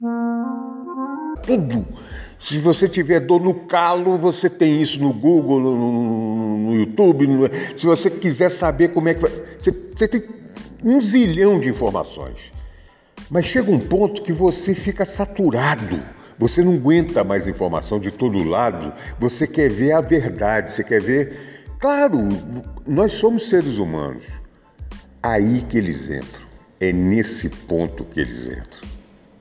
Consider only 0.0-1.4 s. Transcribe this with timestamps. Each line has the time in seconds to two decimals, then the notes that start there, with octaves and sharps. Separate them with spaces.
0.01 A#3
0.43 C4
0.85 F4
0.95 C4
1.05 C#4
1.15 D#4